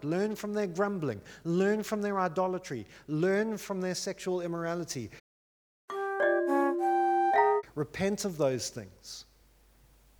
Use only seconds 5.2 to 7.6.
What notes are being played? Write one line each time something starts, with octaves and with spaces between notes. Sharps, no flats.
G4 D6
F4 D5 D#5
C#4
G5
G#4 E5 F5 A#5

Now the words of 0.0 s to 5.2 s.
Learn from their grumbling. Learn from their idolatry. Learn from their sexual immorality.